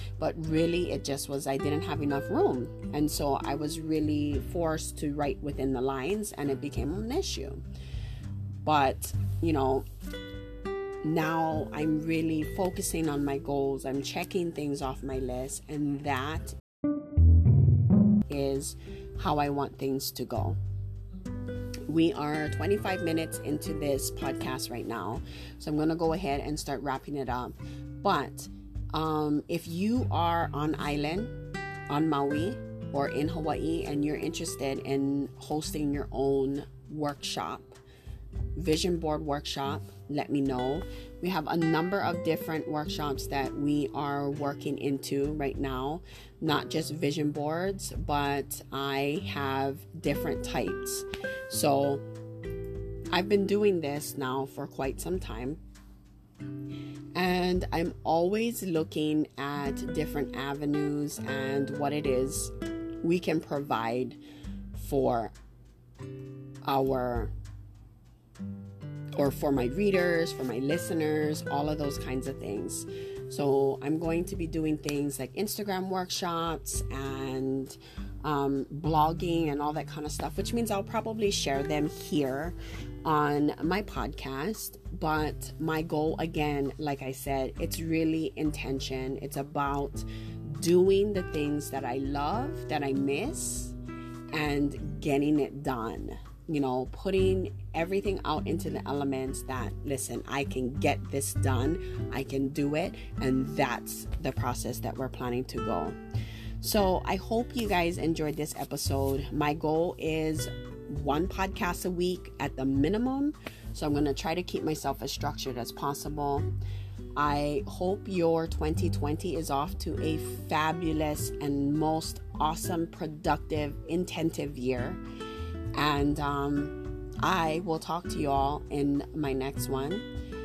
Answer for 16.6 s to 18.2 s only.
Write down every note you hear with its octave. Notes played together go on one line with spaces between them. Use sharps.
D4
E2
G2 A#2 C#3
F#3 G#3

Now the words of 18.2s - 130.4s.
is how i want things to go we are 25 minutes into this podcast right now. So I'm going to go ahead and start wrapping it up. But um, if you are on island, on Maui, or in Hawaii and you're interested in hosting your own workshop, vision board workshop, let me know. We have a number of different workshops that we are working into right now, not just vision boards, but I have different types. So I've been doing this now for quite some time. And I'm always looking at different avenues and what it is we can provide for our or for my readers, for my listeners, all of those kinds of things. So I'm going to be doing things like Instagram workshops and um, blogging and all that kind of stuff, which means I'll probably share them here on my podcast. But my goal, again, like I said, it's really intention. It's about doing the things that I love, that I miss, and getting it done you know, putting everything out into the elements that, listen, I can get this done, I can do it, and that's the process that we're planning to go. So I hope you guys enjoyed this episode. My goal is one podcast a week at the minimum. So I'm going to try to keep myself as structured as possible. I hope your 2020 is off to a fabulous and most awesome, productive, intensive year. And um, I will talk to you all in my next one.